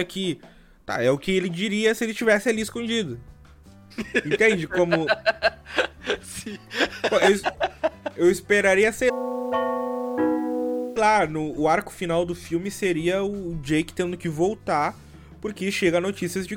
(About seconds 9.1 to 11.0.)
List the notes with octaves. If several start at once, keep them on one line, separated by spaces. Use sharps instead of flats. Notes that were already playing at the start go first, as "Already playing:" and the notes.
Already playing: B3 C5 E5 A5 C#6
C5 E5 A5 C#6
D#4 F#4 B4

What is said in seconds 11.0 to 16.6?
lá, no, o arco final do filme seria o Jake tendo que voltar, porque chega notícias de